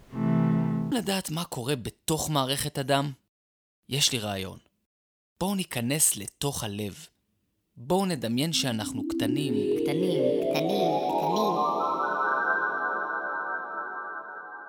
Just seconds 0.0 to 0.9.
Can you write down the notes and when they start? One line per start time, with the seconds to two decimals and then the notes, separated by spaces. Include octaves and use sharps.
0.11 C3 E3 A3